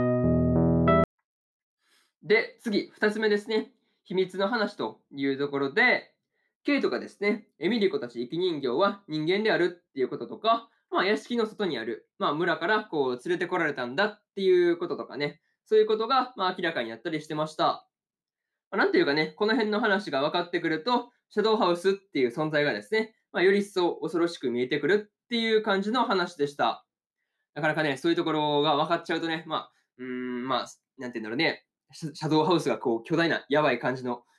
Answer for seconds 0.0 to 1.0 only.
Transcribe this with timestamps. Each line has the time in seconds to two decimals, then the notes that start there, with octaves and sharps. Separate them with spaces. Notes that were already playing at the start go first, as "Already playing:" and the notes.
Already playing: B2 D#5
0.24 E2
0.55 E2
0.87 G3 E5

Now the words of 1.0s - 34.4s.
で、次、二つ目ですね。秘密の話というところで、ケイトがですね、エミリコたち生き人形は人間であるっていうこととか、まあ屋敷の外にある、まあ村からこう連れてこられたんだっていうこととかね、そういうことが、まあ、明らかになったりしてました。ま、なんていうかね、この辺の話が分かってくると、シャドウハウスっていう存在がですね、まあ、より一層恐ろしく見えてくるっていう感じの話でした。なかなかね、そういうところが分かっちゃうとね、まあ、うーん、まあ、なんていうんだろうね、シャドウハウスがこう、巨大な、やばい感じの、